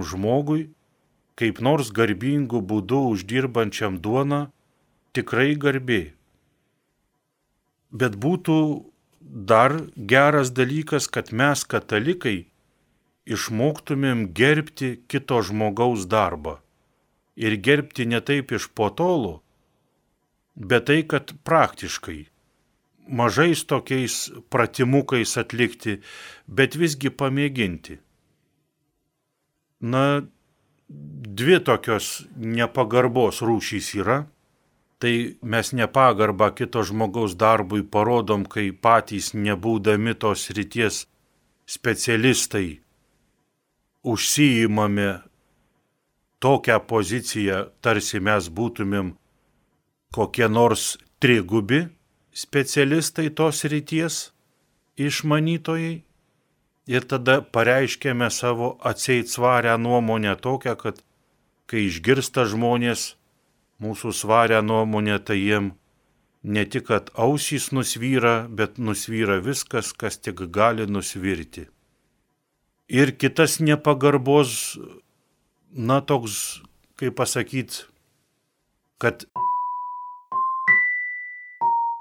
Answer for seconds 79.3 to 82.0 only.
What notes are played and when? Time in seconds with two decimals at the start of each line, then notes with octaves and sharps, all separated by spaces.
79.36 B5
80.32 C6
80.68 B6
81.61 A#5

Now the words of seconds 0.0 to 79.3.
žmogui, kaip nors garbingų būdų uždirbančiam duoną, tikrai garbė. Bet būtų dar geras dalykas, kad mes katalikai išmoktumėm gerbti kito žmogaus darbą. Ir gerbti ne taip iš potolo, bet tai, kad praktiškai mažais tokiais pratimukais atlikti, bet visgi pamėginti na, dvi tokios nepagarbos rūšys yra. Tai mes nepagarbą kito žmogaus darbui parodom, kai patys nebūdami tos ryties specialistai užsijimame tokią poziciją, tarsi mes būtumėm kokie nors trigubi specialistai tos ryties išmanytojai ir tada pareiškėme savo atseit svarę nuomonę tokią, kad kai išgirsta žmonės mūsų svarę nuomonę, tai jiem ne tik, kad ausys nusvyra, bet nusvyra viskas, kas tik gali nusvirti. Ir kitas nepagarbos, na toks, kaip pasakyti, kad